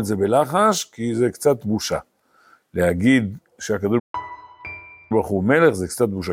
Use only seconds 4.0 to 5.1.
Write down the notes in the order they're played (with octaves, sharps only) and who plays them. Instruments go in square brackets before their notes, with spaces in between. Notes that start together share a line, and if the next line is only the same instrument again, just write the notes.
[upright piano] B5
D7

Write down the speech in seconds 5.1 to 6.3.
ברוך הוא מלך זה קצת בושה,